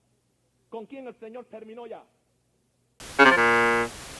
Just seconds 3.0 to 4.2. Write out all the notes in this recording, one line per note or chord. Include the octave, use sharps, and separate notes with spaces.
C#3
C3
F3
A#2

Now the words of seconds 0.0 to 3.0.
¿Con quién el Señor terminó ya?